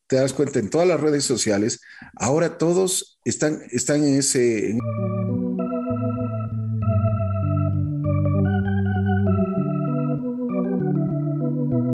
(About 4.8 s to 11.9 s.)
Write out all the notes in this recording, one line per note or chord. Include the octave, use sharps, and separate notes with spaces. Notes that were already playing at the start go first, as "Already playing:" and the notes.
Already playing: A2 D5
F#3
B3
B3 E5
A2
A2
A2
G2 E5
G2
D3
D3
G2 D5
D5
G3
F#5
G2 G5
F#5
G3
F#5
F#3 E5
D3
B3
B3
F#3 D5
G4
D3 F#4
E4
D3
B3
B2 E4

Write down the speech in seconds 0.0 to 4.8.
te das cuenta en todas las redes sociales, ahora todos están, están en, ese, en